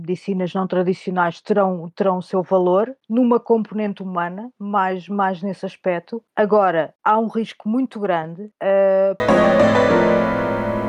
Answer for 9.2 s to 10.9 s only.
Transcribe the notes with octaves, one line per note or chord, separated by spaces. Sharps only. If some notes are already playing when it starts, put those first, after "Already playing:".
Already playing: A2 B4 D#5
F3 G#3 C4 C#5
D#5
D5
A2 D5
B4
F3 A#4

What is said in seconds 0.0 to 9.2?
medicinas não tradicionais terão, terão o seu valor numa componente humana, mais, mais nesse aspecto. Agora, há um risco muito grande, uh,